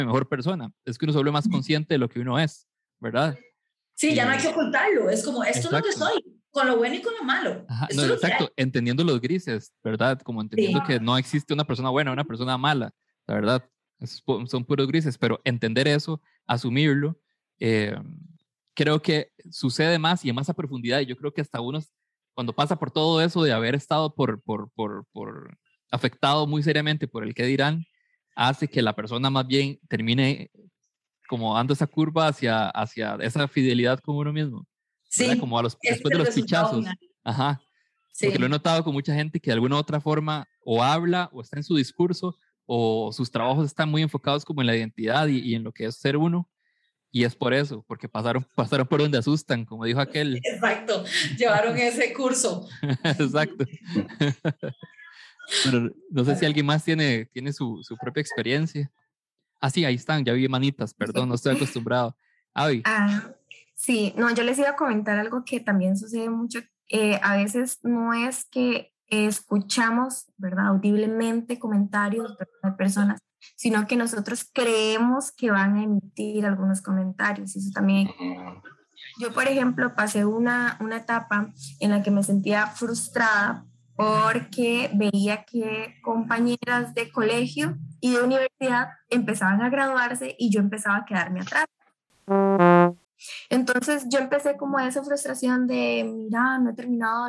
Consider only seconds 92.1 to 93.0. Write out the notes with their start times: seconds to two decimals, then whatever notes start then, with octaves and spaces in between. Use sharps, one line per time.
92.29 G3
92.59 F3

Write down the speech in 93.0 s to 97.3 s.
Entonces yo empecé como esa frustración de, mira, no he terminado